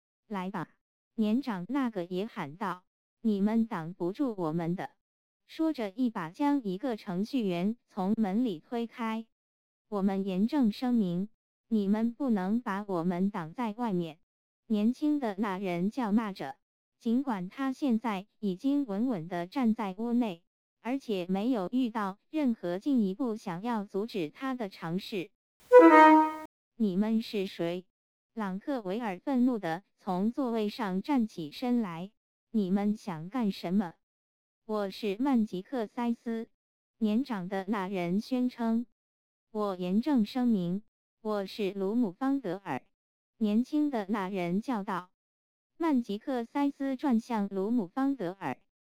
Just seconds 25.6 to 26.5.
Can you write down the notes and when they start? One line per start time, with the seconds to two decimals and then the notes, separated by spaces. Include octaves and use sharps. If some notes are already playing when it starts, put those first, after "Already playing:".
25.71 B4
25.80 E4
25.89 D#4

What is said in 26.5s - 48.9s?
你们是谁？朗克维尔愤怒地从座位上站起身来：“你们想干什么？”“我是曼吉克塞斯。”年长的那人宣称。“我严正声明，我是鲁姆方德尔。”年轻的那人叫道。曼吉克塞斯转向鲁姆方德尔